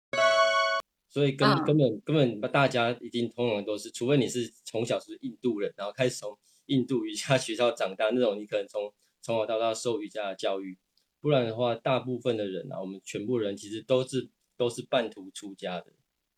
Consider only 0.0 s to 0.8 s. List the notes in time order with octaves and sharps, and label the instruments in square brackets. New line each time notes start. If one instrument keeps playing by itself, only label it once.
[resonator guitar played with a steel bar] C#5 E5 [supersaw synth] C#6 F#6